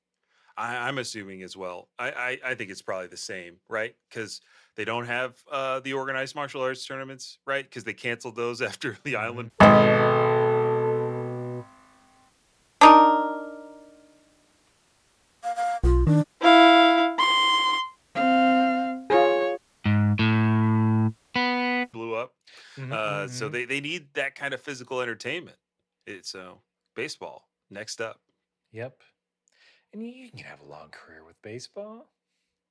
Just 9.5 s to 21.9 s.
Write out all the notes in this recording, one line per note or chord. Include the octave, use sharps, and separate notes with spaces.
G#1 B2 G#3 A4
D4 D#4 A#4
F5
F5
B1 F4
D#3 D4
E4 F5
C6
C4 F5
F4 G#4 C#5
G#2
A2
B3